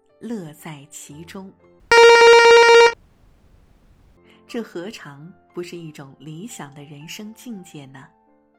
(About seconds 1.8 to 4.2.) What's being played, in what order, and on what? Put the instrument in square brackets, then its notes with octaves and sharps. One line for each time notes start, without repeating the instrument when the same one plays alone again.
[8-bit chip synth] A#4